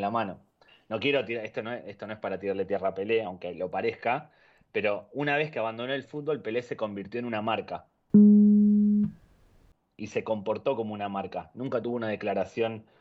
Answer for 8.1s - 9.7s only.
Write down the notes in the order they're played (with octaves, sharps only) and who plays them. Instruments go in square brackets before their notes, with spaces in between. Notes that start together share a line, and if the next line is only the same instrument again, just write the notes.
[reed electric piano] G#3